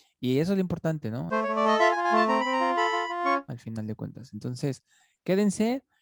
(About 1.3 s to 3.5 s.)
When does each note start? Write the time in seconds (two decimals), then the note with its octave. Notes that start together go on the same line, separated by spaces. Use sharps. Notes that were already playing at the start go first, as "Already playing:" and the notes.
1.31 A3 C5
1.44 C#5
1.48 A3
1.56 D5
1.65 A4 D#5
1.80 F4 E5
1.92 G#5
1.96 F4
2.04 G#5
2.12 A3 A5
2.28 C4 A#5
2.41 C4 B5
2.53 A#5
2.60 F4
2.77 A4 B5
2.93 F4
3.09 F4
3.25 C#4 C#6